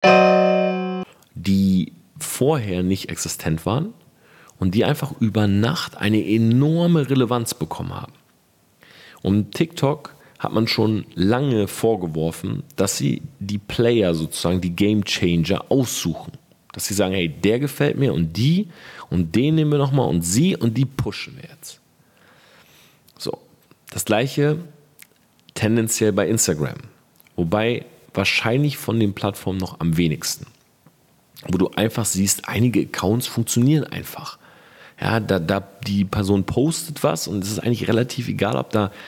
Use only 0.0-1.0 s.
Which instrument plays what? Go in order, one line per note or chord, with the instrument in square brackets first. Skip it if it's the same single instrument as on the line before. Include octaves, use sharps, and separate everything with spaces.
[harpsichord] F#3 C5 [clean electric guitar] D5 D#5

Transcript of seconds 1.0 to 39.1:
die vorher nicht existent waren und die einfach über Nacht eine enorme Relevanz bekommen haben. Und TikTok hat man schon lange vorgeworfen, dass sie die Player sozusagen, die Game Changer aussuchen. Dass sie sagen, hey, der gefällt mir und die und den nehmen wir nochmal und sie und die pushen wir jetzt. So, das gleiche tendenziell bei Instagram. Wobei wahrscheinlich von den Plattformen noch am wenigsten wo du einfach siehst, einige Accounts funktionieren einfach. Ja, da, da die Person postet was und es ist eigentlich relativ egal, ob da